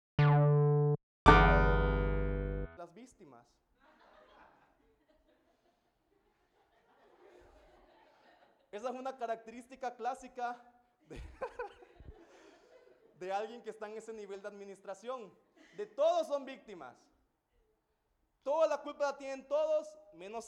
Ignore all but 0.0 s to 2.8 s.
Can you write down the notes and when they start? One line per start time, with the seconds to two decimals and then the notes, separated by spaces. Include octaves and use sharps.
0.19 D3
1.26 G1 E2 D6